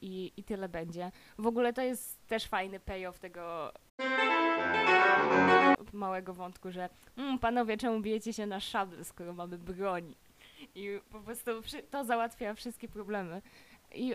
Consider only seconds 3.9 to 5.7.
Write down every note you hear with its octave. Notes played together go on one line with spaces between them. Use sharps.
C4
A4
E4
F2
A4
F#4
G3
D2
F#2
F#4
C#4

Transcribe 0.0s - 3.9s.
i, i tyle będzie. W ogóle to jest też fajny payoff tego